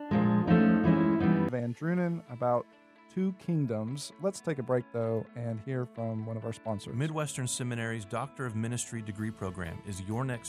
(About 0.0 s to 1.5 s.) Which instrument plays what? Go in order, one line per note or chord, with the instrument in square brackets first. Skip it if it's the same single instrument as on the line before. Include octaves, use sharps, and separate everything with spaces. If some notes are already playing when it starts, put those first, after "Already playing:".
Already playing: [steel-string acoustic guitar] D4
A#2 F3 G#3
F3 A3 C#4 D#4
E3 G#3 C#4 E4
E3 G3 B3 D#4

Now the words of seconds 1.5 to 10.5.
Van Drunen about two kingdoms. Let's take a break though and hear from one of our sponsors. Midwestern Seminary's Doctor of Ministry degree program is your next